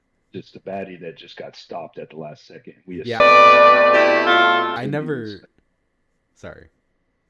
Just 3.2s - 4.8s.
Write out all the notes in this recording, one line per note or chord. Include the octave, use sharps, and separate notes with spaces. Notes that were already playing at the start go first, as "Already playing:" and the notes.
Already playing: B2 A3 C4 B4 D5
E4 G4
F4 A4